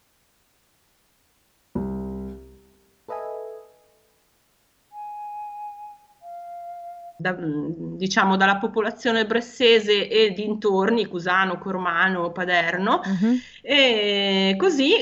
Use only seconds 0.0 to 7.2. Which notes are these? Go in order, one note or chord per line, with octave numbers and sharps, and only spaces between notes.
C2
A4 B4 D#5 E5 G#5
G#5
F5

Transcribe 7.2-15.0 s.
da, diciamo dalla popolazione bressese e dintorni, Cusano, Cormano, Paderno. Uh-huh. E così